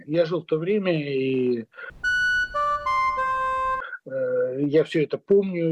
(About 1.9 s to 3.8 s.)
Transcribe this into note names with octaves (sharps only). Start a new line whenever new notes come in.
F#6
D5
C6
C5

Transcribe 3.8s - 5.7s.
э, я все это помню.